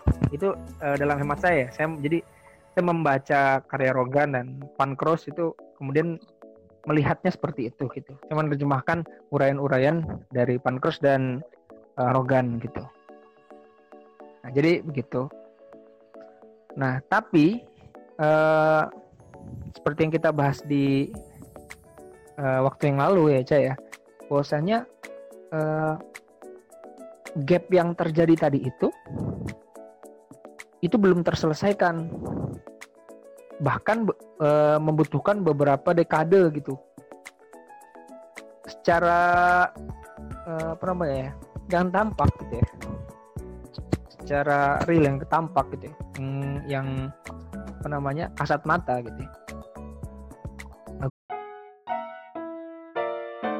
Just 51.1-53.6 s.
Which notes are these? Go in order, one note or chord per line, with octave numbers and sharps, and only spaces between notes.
G#4 F#5
E5 F#5 A#5
E4
F4 A#4 D5 E5 F5
A3 D#4 C5 D5 F#5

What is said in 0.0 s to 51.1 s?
itu uh, dalam hemat saya saya jadi saya membaca karya Rogan dan Pankros itu kemudian melihatnya seperti itu gitu. Saya menerjemahkan uraian-uraian dari Pankros dan uh, Rogan gitu. Nah jadi begitu. Nah tapi uh, seperti yang kita bahas di uh, waktu yang lalu ya Cah ya bahwasanya uh, gap yang terjadi tadi itu itu belum terselesaikan. Bahkan uh, membutuhkan beberapa dekade gitu. Secara uh, apa namanya ya yang tampak gitu ya. Secara real yang tampak gitu ya. Yang, yang apa namanya kasat mata gitu ya. Nah,